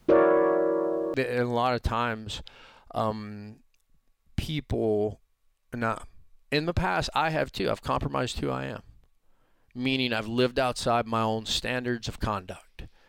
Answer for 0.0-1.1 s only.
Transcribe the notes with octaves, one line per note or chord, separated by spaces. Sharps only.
E4 F#4 A#4 C#5 D5